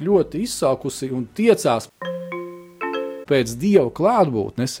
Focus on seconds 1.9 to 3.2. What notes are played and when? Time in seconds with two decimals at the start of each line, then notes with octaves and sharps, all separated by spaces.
2.02 F3 C5
2.32 F4
2.81 C#4 F4 A4
2.94 A4 C5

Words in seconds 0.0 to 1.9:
ļoti izsalkusi un tiecās